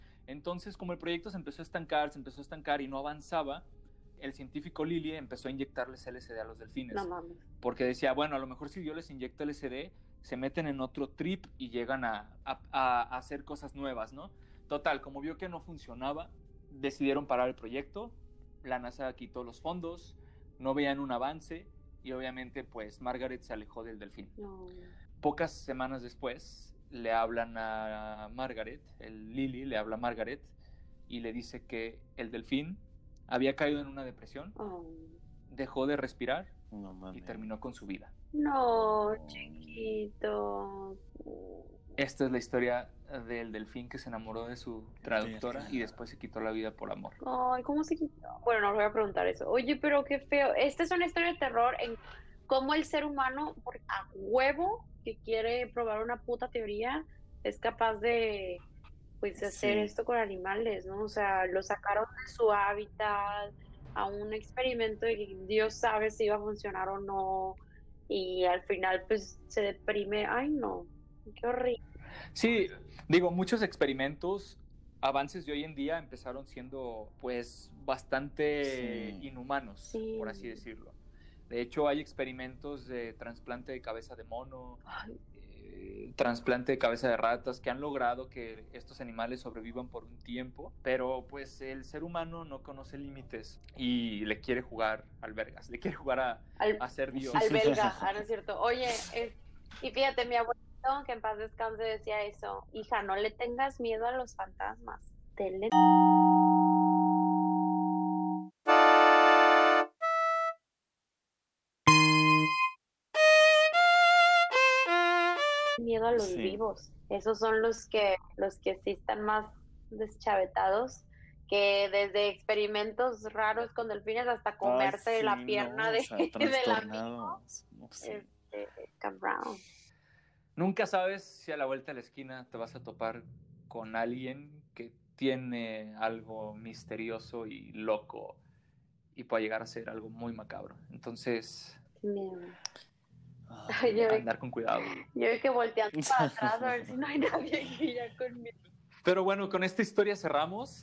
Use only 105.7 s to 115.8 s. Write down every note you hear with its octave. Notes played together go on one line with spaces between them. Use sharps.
F#3 D#4 F#5 G5 A#5
D#4 F4 A4 D5 F#5 A5
E5
D#3 C6 D#7
D#5
F5
C5
F4
D5